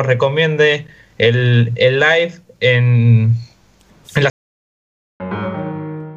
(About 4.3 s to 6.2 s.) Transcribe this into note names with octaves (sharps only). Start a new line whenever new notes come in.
F#2
G#2
F#3
D#3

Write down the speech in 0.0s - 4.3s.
recomiende el, el live en, en la